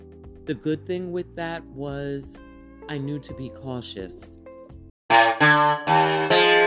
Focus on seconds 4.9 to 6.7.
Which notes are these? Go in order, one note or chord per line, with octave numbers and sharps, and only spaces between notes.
A2
D3
D#2
F3 G#3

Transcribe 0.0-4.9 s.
the good thing with that was I knew to be cautious.